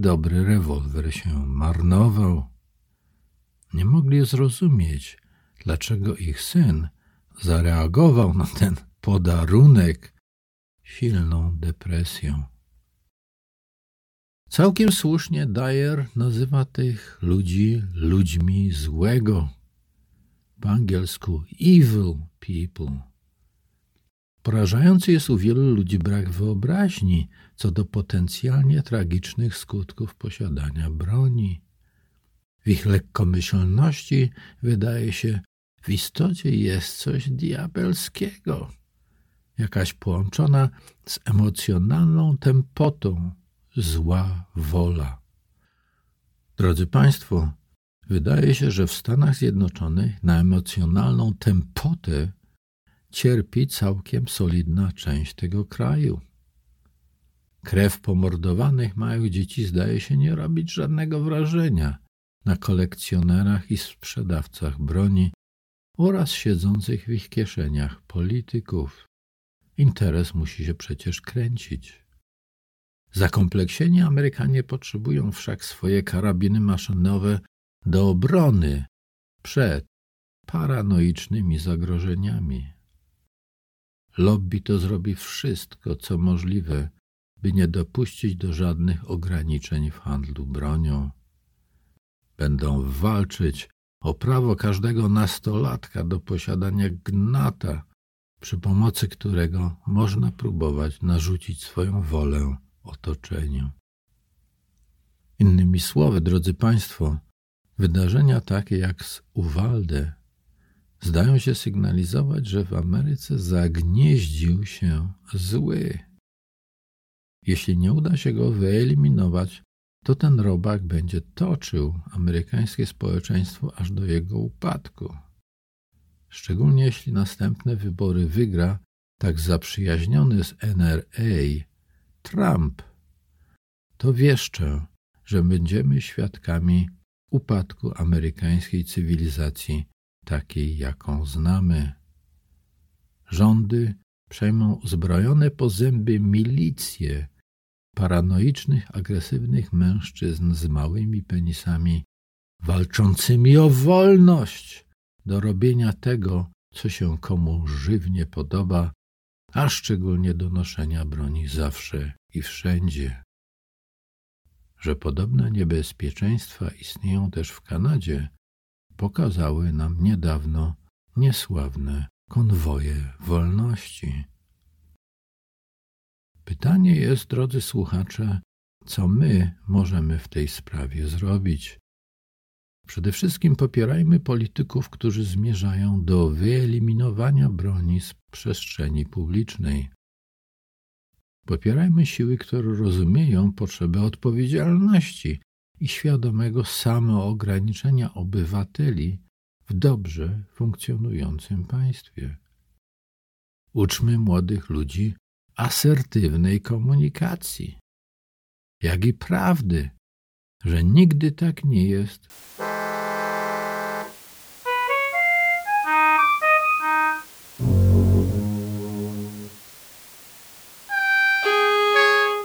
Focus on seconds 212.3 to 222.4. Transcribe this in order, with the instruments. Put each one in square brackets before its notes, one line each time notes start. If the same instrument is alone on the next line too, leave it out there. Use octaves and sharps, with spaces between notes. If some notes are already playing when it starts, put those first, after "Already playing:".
[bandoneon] E3 G#3 G4 A4 B4 C5
[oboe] B4
C#5
F5
G#5
D#4
D6
D#5
D#6
D#4
[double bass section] F#1
G#2
[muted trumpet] G5
[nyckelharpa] G#4
[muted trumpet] C#5